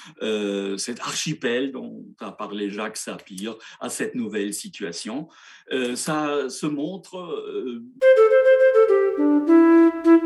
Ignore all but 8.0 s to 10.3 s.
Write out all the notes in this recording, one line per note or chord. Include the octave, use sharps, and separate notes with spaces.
C5
A4
C5
C5
C5
A4
G4
D4
E4
E4